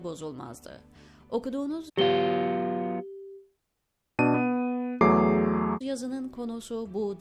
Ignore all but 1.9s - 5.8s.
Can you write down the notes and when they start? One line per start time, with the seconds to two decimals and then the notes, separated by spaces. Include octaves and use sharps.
1.97 F#3 B3 F4 G4 G7
4.19 B2 D4 D#7
4.34 B3
5.01 E2 F#3 A3 G#4 D6 C7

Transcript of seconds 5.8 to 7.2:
yazının konusu bu